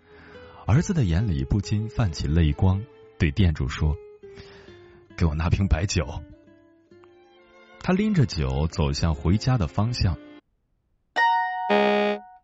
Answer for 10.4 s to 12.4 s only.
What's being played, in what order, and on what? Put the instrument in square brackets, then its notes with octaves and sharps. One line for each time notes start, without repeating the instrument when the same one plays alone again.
[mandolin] F#5 A#5
[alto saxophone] G#3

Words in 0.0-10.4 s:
儿子的眼里不禁泛起泪光，对店主说：“给我拿瓶白酒。”他拎着酒走向回家的方向，